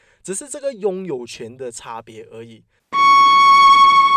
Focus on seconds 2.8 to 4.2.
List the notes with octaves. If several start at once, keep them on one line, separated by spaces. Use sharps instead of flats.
C#6